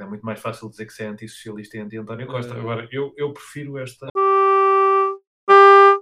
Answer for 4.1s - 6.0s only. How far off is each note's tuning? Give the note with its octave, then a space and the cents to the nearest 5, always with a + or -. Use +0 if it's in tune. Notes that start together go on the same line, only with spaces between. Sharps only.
G4 -10
G4 +20